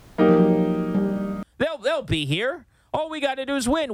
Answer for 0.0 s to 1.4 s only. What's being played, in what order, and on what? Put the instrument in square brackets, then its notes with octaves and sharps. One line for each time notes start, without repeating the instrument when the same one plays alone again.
[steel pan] F#3 [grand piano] A#3 D#4 G4
[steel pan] F3
F#3
G3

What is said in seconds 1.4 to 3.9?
They'll they'll be here. All we got to do is win.